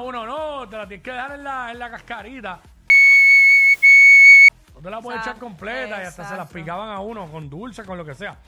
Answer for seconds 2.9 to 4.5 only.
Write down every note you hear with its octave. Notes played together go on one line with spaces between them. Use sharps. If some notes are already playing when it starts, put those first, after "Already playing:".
Already playing: C#7
C#7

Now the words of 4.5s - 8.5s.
No te la puedes echar Exacto, completa y hasta se las exacto. picaban a uno con dulce, con lo que sea.